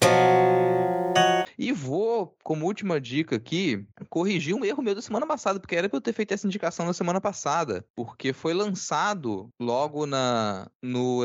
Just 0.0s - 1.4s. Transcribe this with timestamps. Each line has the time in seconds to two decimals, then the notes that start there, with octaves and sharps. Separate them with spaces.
0.02 B2 F3 F#3
1.16 C#5 D#5 F#5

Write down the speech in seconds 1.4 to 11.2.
E vou, como última dica aqui, corrigir um erro meu da semana passada, porque era para eu ter feito essa indicação na semana passada, porque foi lançado logo na no